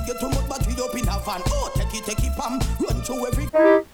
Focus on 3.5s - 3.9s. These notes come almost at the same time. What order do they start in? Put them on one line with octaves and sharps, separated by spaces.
D#4 E4 G4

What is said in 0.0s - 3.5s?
get too much, but she don't in a van. Oh, take it, take it, pam. Run to every